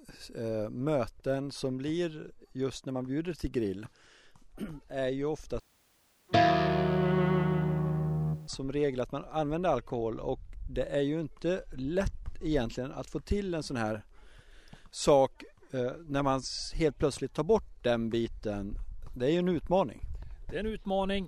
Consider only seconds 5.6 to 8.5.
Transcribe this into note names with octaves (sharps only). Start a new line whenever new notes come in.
D#2 F#3 E4 F5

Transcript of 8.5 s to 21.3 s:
som regel att man använder alkohol och det är ju inte lätt egentligen att få till en sån här sak eh, när man helt plötsligt tar bort den biten. Det är ju en utmaning. Det är en utmaning